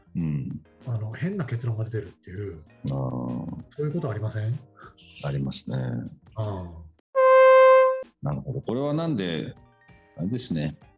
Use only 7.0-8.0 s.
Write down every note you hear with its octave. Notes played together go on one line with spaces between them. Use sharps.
C5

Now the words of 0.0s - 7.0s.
うん。あの変な結論が出てるっていう、あそういうことありません？ーありますね。あ